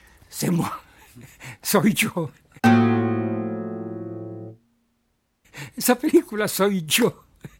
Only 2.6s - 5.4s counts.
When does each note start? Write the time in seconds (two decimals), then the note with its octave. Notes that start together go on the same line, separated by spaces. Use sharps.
2.64 A2 F3 F#3 A#3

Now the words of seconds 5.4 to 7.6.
Esa película soy yo.